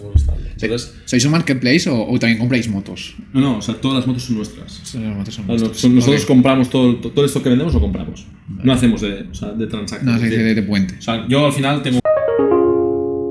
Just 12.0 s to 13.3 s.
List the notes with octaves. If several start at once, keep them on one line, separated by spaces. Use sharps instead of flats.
D#5
C#5
A#4
C#4 G#4
F4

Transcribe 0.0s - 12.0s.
tenemos dos tal. Entonces, ¿Sois un marketplace o, o también compráis motos? no, no, o sea, todas las motos son nuestras. Las motos son son- nosotros Ok. compramos todo, todo esto que vendemos, lo compramos. No hacemos de, o sea, de transacción. No, se de, de puente. O sea, yo al final tengo